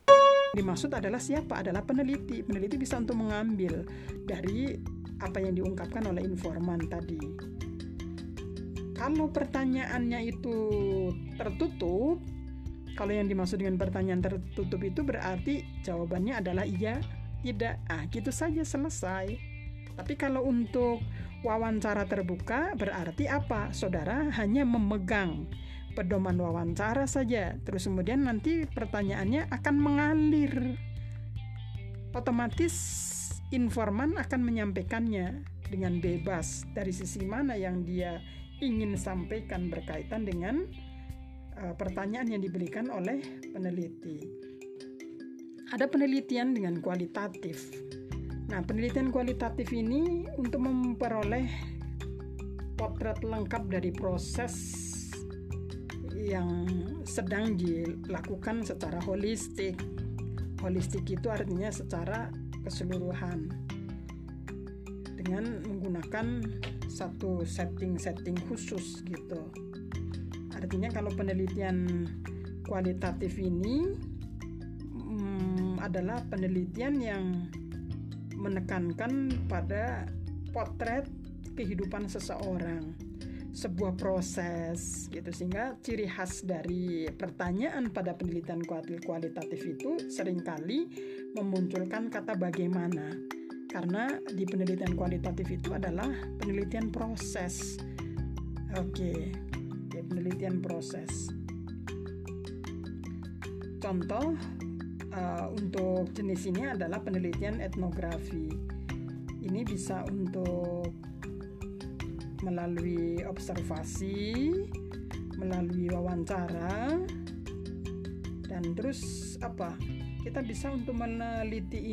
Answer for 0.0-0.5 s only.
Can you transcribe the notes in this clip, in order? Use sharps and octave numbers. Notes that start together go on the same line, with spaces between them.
C#5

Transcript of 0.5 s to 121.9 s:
dimaksud adalah siapa? Adalah peneliti. Peneliti bisa untuk mengambil dari apa yang diungkapkan oleh informan tadi. Kalau pertanyaannya itu tertutup kalau yang dimaksud dengan pertanyaan tertutup itu berarti jawabannya adalah iya tidak. Ah gitu saja selesai. Tapi kalau untuk wawancara terbuka berarti apa? Saudara hanya memegang pedoman wawancara saja. Terus kemudian nanti pertanyaannya akan mengalir. Otomatis informan akan menyampaikannya dengan bebas dari sisi mana yang dia ingin sampaikan berkaitan dengan uh, pertanyaan yang diberikan oleh peneliti ada penelitian dengan kualitatif. Nah, penelitian kualitatif ini untuk memperoleh potret lengkap dari proses yang sedang dilakukan secara holistik. Holistik itu artinya secara keseluruhan dengan menggunakan satu setting-setting khusus gitu. Artinya kalau penelitian kualitatif ini adalah penelitian yang menekankan pada potret kehidupan seseorang sebuah proses gitu sehingga ciri khas dari pertanyaan pada penelitian kualitatif itu sering kali memunculkan kata bagaimana karena di penelitian kualitatif itu adalah penelitian proses oke okay. okay, penelitian proses contoh uh, untuk jenis ini adalah penelitian etnografi. Ini bisa untuk melalui observasi, melalui wawancara, dan terus apa? Kita bisa untuk meneliti